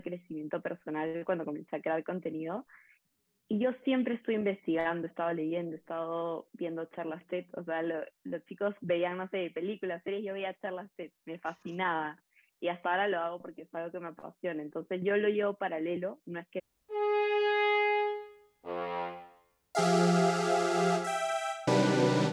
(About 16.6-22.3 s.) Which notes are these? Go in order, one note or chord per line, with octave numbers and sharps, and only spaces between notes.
G#4
F2
F3 G4 G#4 E5 F5
E5 G5
C3 D#3 F#3 G3 D4 B4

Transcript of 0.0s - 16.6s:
crecimiento personal cuando comencé a crear contenido y yo siempre estoy investigando, he estado leyendo, he estado viendo charlas TED, o sea, los chicos veían, no sé, películas, series, yo veía charlas TED, me fascinaba. Y hasta ahora lo hago porque es algo que me apasiona. Entonces yo lo llevo paralelo, no es que